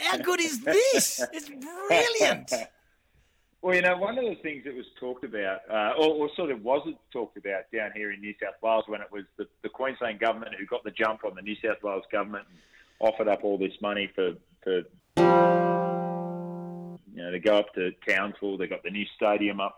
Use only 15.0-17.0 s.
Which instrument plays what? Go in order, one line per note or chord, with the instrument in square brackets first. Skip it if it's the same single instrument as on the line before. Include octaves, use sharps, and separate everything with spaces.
[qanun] F3 G3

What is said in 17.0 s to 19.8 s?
know, to go up to Townsville. They got the new stadium up